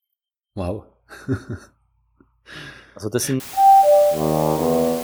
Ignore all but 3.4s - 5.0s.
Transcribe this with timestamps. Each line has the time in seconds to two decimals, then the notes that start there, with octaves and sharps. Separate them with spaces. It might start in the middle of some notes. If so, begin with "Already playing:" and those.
3.55 G5
3.84 D5
4.14 D#2
4.57 E2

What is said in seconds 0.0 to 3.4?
Wow. Also das sind.